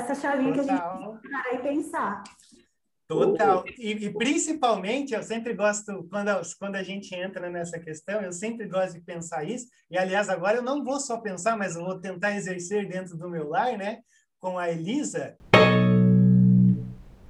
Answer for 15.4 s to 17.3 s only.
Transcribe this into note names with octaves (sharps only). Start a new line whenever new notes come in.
B1 A4 C#5 D#5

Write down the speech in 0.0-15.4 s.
essa chavinha Total. que a gente tem que parar e pensar. Total. E, e, principalmente, eu sempre gosto, quando, quando a gente entra nessa questão, eu sempre gosto de pensar isso. E, aliás, agora eu não vou só pensar, mas eu vou tentar exercer dentro do meu lar, né? Com a Elisa,